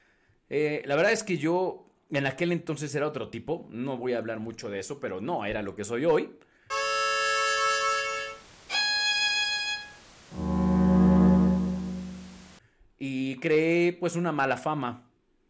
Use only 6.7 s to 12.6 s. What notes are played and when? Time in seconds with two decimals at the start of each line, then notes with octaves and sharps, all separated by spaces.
6.71 A4 C#5
8.71 G#5
10.33 D#2 F#3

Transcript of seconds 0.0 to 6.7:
Eh, la verdad es que yo en aquel entonces era otro tipo, no voy a hablar mucho de eso, pero no era lo que soy hoy